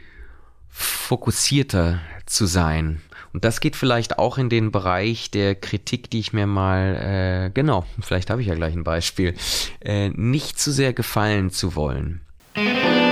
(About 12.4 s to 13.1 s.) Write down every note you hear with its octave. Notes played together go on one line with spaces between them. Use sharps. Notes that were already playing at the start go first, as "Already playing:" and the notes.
G#3
B3
C4
F3 B3 D4 D#4 G#4